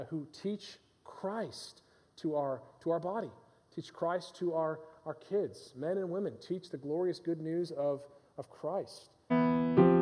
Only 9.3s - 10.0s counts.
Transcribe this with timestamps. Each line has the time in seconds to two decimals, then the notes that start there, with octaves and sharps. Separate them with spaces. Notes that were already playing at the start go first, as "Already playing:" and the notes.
Already playing: E3 B3 E4
9.77 F3 C4 G4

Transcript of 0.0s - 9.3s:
who teach Christ to our, to our body, teach Christ to our, our kids, men and women, teach the glorious good news of, of Christ.